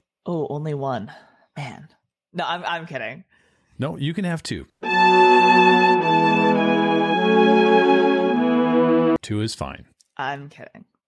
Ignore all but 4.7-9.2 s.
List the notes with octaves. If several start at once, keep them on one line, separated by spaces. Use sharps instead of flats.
F#3 B3 A5
E3 G#3 B3 A5
G#5
F#3 A3 C#4
E3 B3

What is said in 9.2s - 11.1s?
Two is fine. I'm kidding.